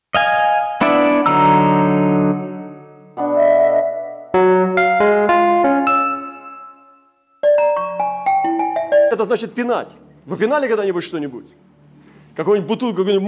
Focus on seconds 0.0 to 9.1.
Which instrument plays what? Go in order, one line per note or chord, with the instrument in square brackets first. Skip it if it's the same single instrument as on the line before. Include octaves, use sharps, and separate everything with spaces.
[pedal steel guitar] D#5 F5 G#5
B3 D4 E4 D5 E5
D3 F#3 D#4 A#5 E6
[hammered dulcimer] B2 B3 D4
[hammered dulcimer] A4 [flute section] D#5 E5
[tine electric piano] F#3
F5
G#3
F4
C#4
E6
[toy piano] D5
A#5
C#6
G#5
G5
E4
G#5
E5
D5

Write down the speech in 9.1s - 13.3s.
это значит пинать. Вы пинали когда-нибудь что-нибудь? Какой-нибудь бутылку, какой-нибудь